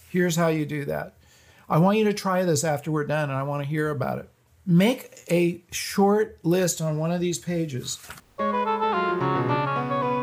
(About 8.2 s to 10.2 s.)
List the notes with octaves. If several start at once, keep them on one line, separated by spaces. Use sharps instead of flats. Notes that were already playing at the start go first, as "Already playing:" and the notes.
G#3 C#5
B4
A4
G#3 A4
F#3 F4
F3
C#3 F#3
B2
C#3 D4
C#4
B3
C#5
B3 B4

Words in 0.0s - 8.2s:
Here's how you do that. I want you to try this after we're done and I want to hear about it. Make a short list on one of these pages.